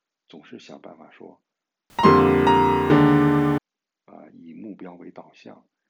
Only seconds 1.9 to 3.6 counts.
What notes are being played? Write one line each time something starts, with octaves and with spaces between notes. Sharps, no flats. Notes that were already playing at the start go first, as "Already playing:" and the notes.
A#5
F2 D3 G3 A#3 C6
A#5
D#2 D3 G#3 D4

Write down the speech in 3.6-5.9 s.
啊，以目标为导向，